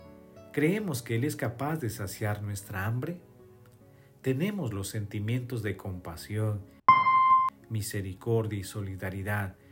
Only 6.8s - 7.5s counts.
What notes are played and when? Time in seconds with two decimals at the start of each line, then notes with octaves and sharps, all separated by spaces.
6.89 C6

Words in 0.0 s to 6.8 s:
¿Creemos que Él es capaz de saciar nuestra hambre? ¿Tenemos los sentimientos de compasión,